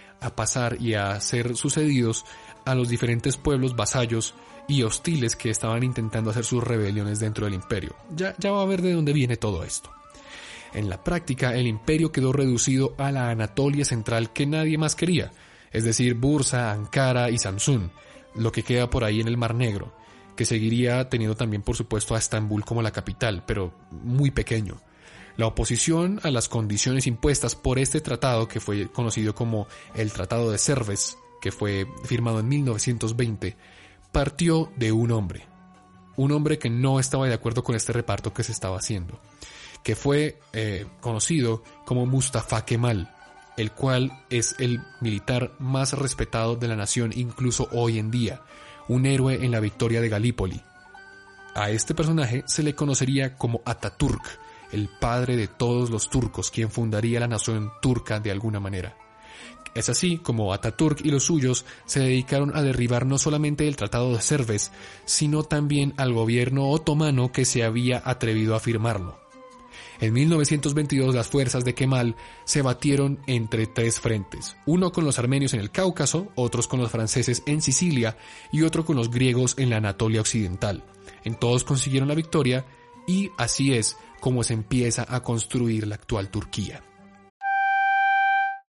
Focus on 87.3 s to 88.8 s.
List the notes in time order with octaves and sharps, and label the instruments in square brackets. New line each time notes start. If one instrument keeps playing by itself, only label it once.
[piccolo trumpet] G5